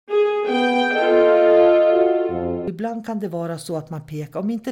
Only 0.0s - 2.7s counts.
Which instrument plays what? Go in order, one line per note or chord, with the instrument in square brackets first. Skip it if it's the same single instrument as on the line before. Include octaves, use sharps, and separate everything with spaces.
[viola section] G#4
[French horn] B3 [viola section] G5
[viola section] F4 A4 [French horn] D#5
[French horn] F#4
F2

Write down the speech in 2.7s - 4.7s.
ibland kan det vara så att man pekar, om inte